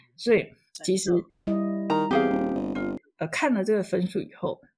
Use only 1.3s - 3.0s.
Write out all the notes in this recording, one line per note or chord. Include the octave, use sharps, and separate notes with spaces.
G3 E4 D#5
D#3 A#5
E2 C4 G4 G#4 F5
D#1
G1
G1 F4